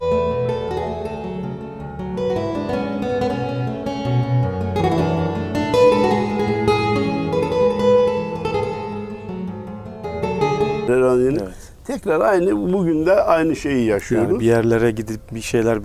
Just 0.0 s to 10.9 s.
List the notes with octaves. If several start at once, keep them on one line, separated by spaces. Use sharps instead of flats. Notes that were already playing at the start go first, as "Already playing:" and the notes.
Already playing: E2 B4
A3
B2
E2 A4
E2 F#4
G#4
A3
D2 A4
F#3
C#3
A3
D2
F#3
G#2 B4
F#4
G#2 E4
G#3 D4
B3
G#3 C#4
G#2
B3
G#2
B3
B2 C#4
B2
A3
A3 C#4
B2
B2
F#2
A3
G#4
E3 F#4
E4
F#2 D4
F#2
A3
A2 D4
A2 B4
G#3 A4
F#4
G#3 G#4
A2
G#4
A2
F#2 G#4
G#3
C#4
E3
F#2
B4
F#2 A4
B4
G#3
A4
G#2 B4
G#3
A4
E3
G#2 B4
A4
G#2 G#4
A4
G#3
G#2
A3
F#3
G#2
G#2
A3
E2 G#4
F#3 A4
D3 G#4
A3 G#4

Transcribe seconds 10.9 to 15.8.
her an yeni. Evet. Tekrar aynı bugün de aynı şeyi yaşıyoruz. Yani bir yerlere gidip bir şeyler